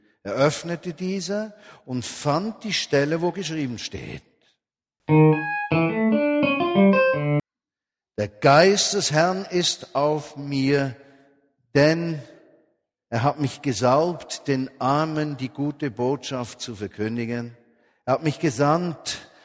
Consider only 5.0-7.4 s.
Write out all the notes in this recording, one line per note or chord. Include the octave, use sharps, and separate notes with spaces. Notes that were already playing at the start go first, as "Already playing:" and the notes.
D#3
G#5
E3
A3
D4
C#4
F4
G3
C5
D3